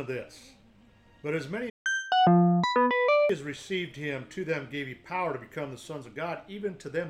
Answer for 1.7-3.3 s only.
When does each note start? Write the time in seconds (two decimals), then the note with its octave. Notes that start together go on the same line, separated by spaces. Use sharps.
1.86 G6
2.12 F#5
2.27 F3
2.64 B5
2.76 B3
2.91 B4
3.08 D5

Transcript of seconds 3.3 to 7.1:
as received him, to them gave he power to become the sons of God, even to them